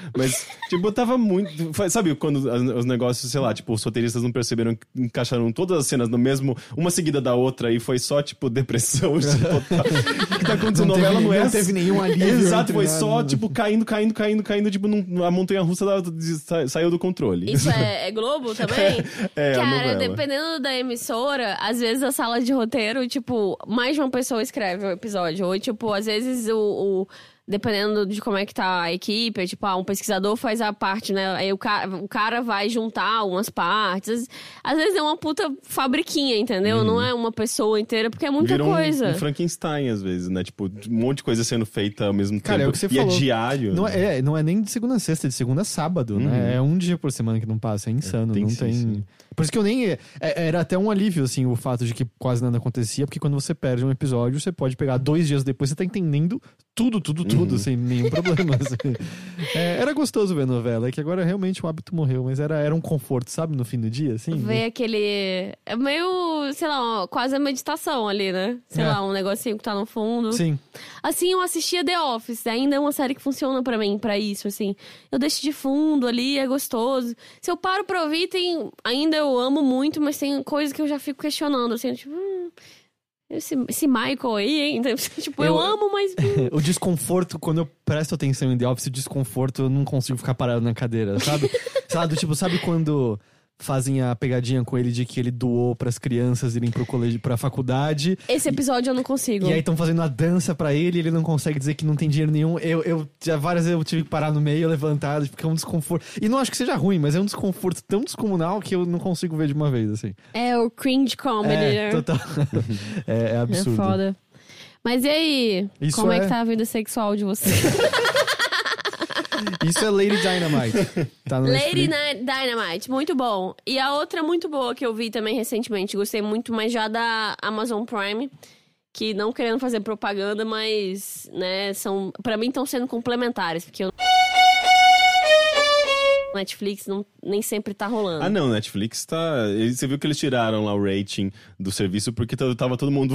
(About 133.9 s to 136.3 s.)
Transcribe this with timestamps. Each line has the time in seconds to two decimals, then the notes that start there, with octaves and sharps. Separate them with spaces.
134.02 F#5
134.33 F#5
134.63 F#5
135.25 D#5
135.55 D5
135.85 C#5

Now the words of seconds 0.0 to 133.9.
Mas, tipo, eu tava muito. Sabe quando os, os negócios, sei lá, tipo, os roteiristas não perceberam que encaixaram todas as cenas no mesmo, uma seguida da outra, e foi só, tipo, depressão total. O que tá acontecendo? Não A novela teve- não é não assim. teve nenhum alívio Exato, foi nada. só, tipo, caindo, caindo, caindo, caindo, tipo, num- a montanha russa da- saiu do controle. Isso é, é Globo também? É, a Cara, dependendo da emissora, às vezes a sala de roteiro, tipo, mais de uma pessoa escreve o episódio. Ou, tipo, às vezes o. o- dependendo de como é que tá a equipe, é, tipo, ah, um pesquisador faz a parte, né? Aí o, ca o cara vai juntar umas partes. Às vezes é uma puta fabriquinha, entendeu? Não é uma pessoa inteira, porque é muita Vira um- coisa. Um, Frankenstein, às vezes, né? Tipo, um monte de coisa sendo feita ao mesmo Cara, tempo. é o que você e falou. é diário. Não né? é, não é nem de segunda a sexta, é de segunda a sábado, né? É um dia por semana que não passa, é insano, tem não sim, tem... sim. Por isso que eu nem... é- era até um alívio, assim, o fato de que quase nada acontecia, porque quando você perde um episódio, você pode pegar dois dias depois, você tá entendendo tudo, tudo, tudo, sem nenhum problema. assim. É, era gostoso ver novela, é que agora realmente o hábito morreu, mas era, era um conforto, sabe, no fim do dia, assim. Ver aquele. É meio, sei lá, quase a meditação ali, né? Sei É. lá, um negocinho que tá no fundo. Sim. Assim, eu assistia The Office, ainda é uma série que funciona pra mim, pra isso, assim. Eu deixo de fundo ali, é gostoso. Se eu paro pra ouvir, tem. Ainda eu amo muito, mas tem coisas que eu já fico questionando, assim, tipo. Hum, esse, esse Michael aí, hein? Tipo, eu, Eu- amo, mas. O desconforto, quando eu presto atenção em The Office, o desconforto, eu não consigo ficar parado na cadeira, sabe? sabe, tipo, sabe quando fazem a pegadinha com ele de que ele doou pras crianças irem pro colégio, pra faculdade. Esse episódio eu não consigo. E aí estão fazendo a dança pra ele, e ele não consegue dizer que não tem dinheiro nenhum. Eu, eu já várias vezes eu tive que parar no meio, levantado, porque é um desconforto. E não acho que seja ruim, mas é um desconforto tão descomunal que eu não consigo ver de uma vez, assim. É o cringe comedy, É, total. é, é É absurdo. foda. Mas e aí? Isso Como é... é- que tá a vida sexual de você? Isso é Lady Dynamite. Tá no Lady Dynamite, muito bom. E a outra muito boa que eu vi também recentemente, gostei muito, mas já da Amazon Prime, que não querendo fazer propaganda, mas, né, são, para mim estão sendo complementares, porque o